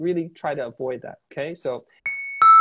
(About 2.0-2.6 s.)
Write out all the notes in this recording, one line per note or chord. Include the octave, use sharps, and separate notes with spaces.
C#7
E6